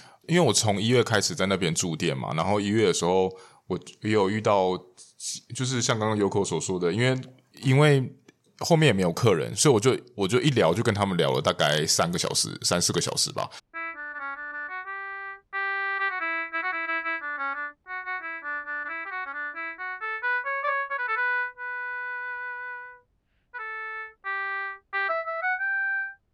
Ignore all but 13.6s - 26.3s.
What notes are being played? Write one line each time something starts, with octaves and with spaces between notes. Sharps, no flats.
E4
D4
D4
C#4
D4
D4
F#4
G4
G4
G4
F#4
E4
E4
F#4
E4
E4
E4
D4
C#4
D4
F#4
F#4
E4
D4
D4
D4
E4
G4
F#4
C#4
D4
E4
F#4
A4
B4
C#5
D5
C#5
C#5
B4
A4
B4
B4
B4
A4
G4
G4
E5
E5
F#5
G5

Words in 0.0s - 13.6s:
因为我从一月开始在那边住店嘛，然后一月的时候。我也有遇到，就是像刚刚游客所说的，因为因为后面也没有客人，所以我就我就一聊就跟他们聊了大概三个小时、三四个小时吧。